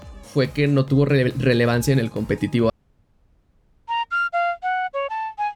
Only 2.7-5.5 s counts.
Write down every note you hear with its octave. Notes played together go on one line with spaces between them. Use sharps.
A#5
F6
F5
F#5
C#5
A5
G#5